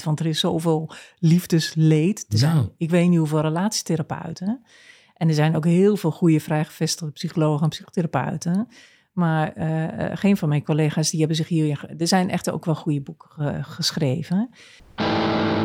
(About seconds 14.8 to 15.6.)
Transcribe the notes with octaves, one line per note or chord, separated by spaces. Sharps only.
G#2 E3 G3 A3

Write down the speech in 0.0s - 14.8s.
Want er is zoveel liefdesleed. Er zijn, nou. Ik weet niet hoeveel relatietherapeuten. En er zijn ook heel veel goede vrijgevestigde psychologen en psychotherapeuten. Maar uh, geen van mijn collega's die hebben zich hier. Er zijn echt ook wel goede boeken geschreven.